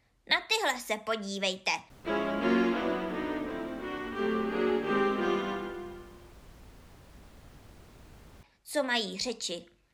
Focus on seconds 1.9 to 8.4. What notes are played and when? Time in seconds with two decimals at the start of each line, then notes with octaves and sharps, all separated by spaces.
2.03 F3 G#3 C#4 E4
2.38 F#3 A#3 C#4 F4
2.74 F#3 B3 D4 E4
3.08 D3 F#3 B3 D4 D#4
3.44 F3 A3 C4 E4
3.78 G3 A#3 D4 F#4
4.13 F#3 A3 C4 G4
4.48 F#3 A#3 D4 G#4
4.83 D#3 G#3 C4 G4
5.18 E3 G3 B3 F4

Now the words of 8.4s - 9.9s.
co mají řeči.